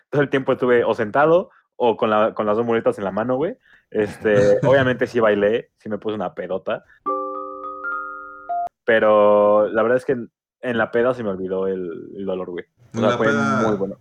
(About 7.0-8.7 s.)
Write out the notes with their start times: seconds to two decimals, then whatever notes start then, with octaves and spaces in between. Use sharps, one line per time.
7.06 D4 G4 C5 D6
7.35 D#6
7.64 D#6
7.84 F6
7.92 D#6
8.49 F5